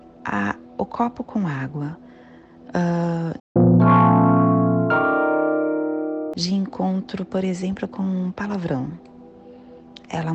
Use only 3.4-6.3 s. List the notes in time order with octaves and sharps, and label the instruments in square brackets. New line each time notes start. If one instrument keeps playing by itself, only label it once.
[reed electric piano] A#2 F3 B3
[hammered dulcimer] A3 C#4 F4
[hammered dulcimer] D#3 D5 A#5 [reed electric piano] F6